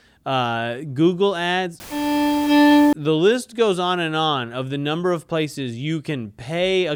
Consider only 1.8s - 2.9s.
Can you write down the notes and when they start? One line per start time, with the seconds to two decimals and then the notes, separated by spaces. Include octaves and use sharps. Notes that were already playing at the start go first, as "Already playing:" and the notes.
1.90 D4
2.47 D4